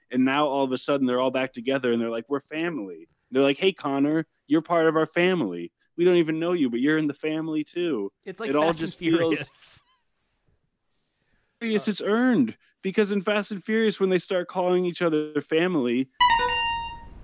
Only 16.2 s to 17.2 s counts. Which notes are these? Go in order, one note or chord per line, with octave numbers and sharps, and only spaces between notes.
B5
A#5
B4
A#5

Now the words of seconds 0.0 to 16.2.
And now all of a sudden they're all back together and they're like we're family. They're like hey connor you're part of our family. We don't even know you but you're in the family too. It's like it all Fast just and feels- Furious. Furious, it's earned because in Fast and Furious, when they start calling each other family